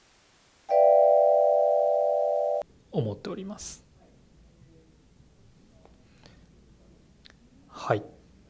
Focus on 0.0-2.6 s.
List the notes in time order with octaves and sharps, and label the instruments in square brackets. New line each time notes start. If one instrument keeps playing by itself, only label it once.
[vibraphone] B4 D5 E5 F5 G5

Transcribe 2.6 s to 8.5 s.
思っております。はい。